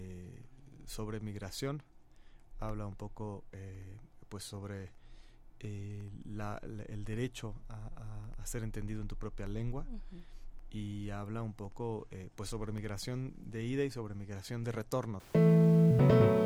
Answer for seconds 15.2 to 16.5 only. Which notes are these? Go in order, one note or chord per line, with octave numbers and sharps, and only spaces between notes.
E3 A3
B2
C#3 F#3 B3
B2 A3
A2 F#3